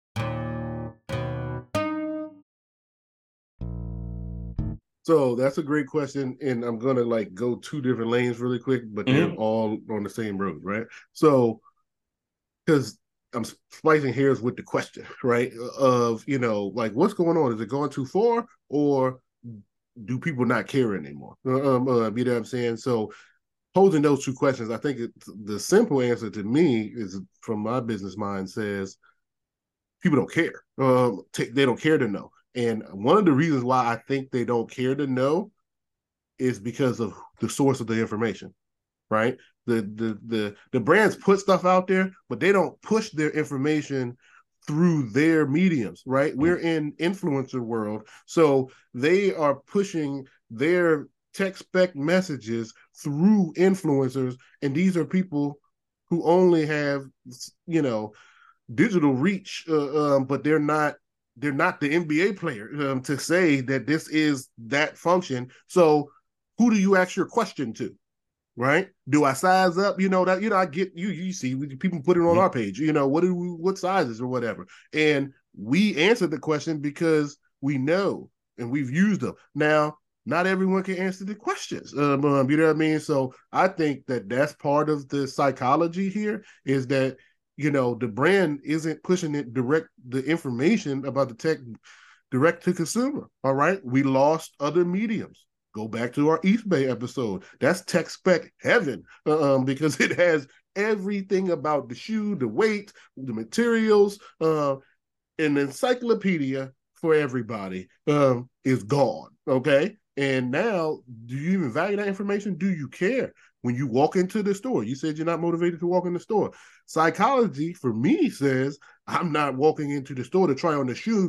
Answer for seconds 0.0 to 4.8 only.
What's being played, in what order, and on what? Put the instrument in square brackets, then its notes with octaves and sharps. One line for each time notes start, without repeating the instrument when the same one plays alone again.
[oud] D#2 A#2
D#2 B2
D#4
[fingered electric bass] A#1
D1 G1 A2 D#3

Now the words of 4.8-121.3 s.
So that's a great question, and I'm gonna like go two different lanes really quick, but they're all on the same road, right? So, because I'm splicing hairs with the question, right? Of you know, like what's going on? Is it going too far, or do people not care anymore? Um, uh, you know what I'm saying? So, posing those two questions, I think it, the simple answer to me is from my business mind says people don't care. Um, t- they don't care to know. And one of the reasons why I think they don't care to know is because of the source of the information, right? The the the the brands put stuff out there, but they don't push their information through their mediums, right? We're in influencer world, so they are pushing their tech spec messages through influencers, and these are people who only have you know digital reach, uh, um, but they're not they're not the NBA player um, to say that this is that function. So who do you ask your question to? Right? Do I size up? You know that you know I get you. You see people put it on our page. You know what do we, what sizes or whatever, and we answered the question because we know and we've used them. Now not everyone can answer the questions. Um, um, you know what I mean? So I think that that's part of the psychology here is that you know the brand isn't pushing it direct the information about the tech direct to consumer. All right, we lost other mediums. Go back to our Eastbay episode. That's tech spec heaven um, because it has everything about the shoe, the weight, the materials, uh, an encyclopedia for everybody um, is gone. Okay. And now, do you even value that information? Do you care when you walk into the store? You said you're not motivated to walk in the store. Psychology, for me, says I'm not walking into the store to try on the shoe